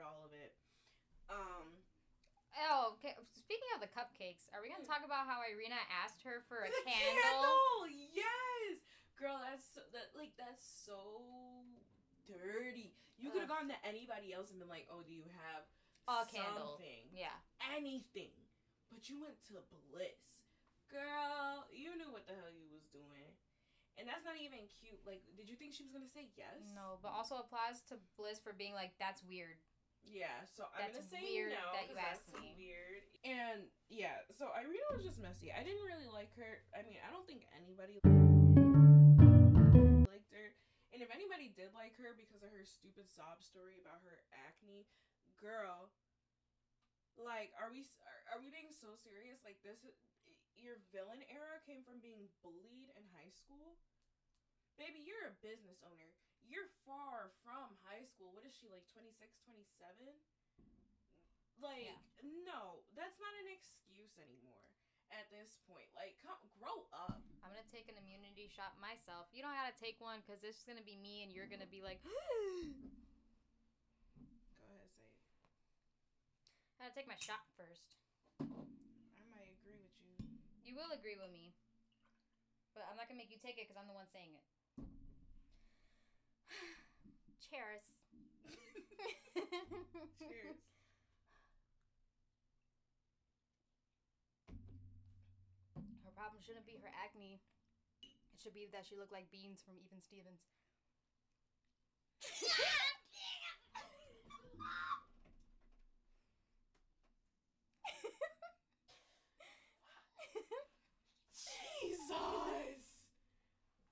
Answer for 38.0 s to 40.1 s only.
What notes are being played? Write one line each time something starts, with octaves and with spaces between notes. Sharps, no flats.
F#2 D3 G3
C#4
D3
F#2 A#2 D#3 D4
E2 A2 D3
D#2 B3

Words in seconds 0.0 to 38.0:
all of it. Um oh okay speaking of the cupcakes are we gonna hmm. talk about how irina asked her for a the candle, Yes, girl. That's so, that like that's so dirty. You could have gone to anybody else and been like, "Oh, do you have A candle. yeah anything?" But you went to Bliss, girl. You knew what the hell you was doing, and that's not even cute. Like, did you think she was gonna say yes? no but also applause to bliss for being like that's weird Yeah, so I'm That's gonna say weird no that you asked that's me. weird. And yeah, so Irina was just messy. I didn't really like her. I mean, I don't think anybody